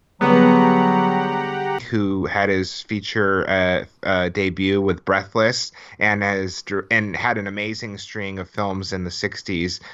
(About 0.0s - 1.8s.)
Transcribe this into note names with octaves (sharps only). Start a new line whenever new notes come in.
D3 F#3 G3 B3 G4 G#4 F#5 A#5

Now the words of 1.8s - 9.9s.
who had his feature uh, uh, debut with Breathless, and has and had an amazing string of films in the 60s.